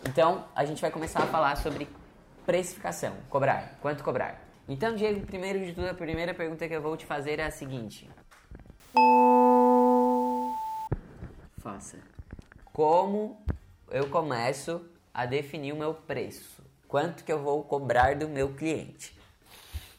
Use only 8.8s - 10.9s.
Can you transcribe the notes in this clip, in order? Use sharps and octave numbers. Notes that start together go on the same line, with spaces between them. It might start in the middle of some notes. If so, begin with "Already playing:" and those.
B3 A5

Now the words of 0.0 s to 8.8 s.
Então a gente vai começar a falar sobre precificação, cobrar, quanto cobrar. Então, Diego, primeiro de tudo, a primeira pergunta que eu vou te fazer é a seguinte: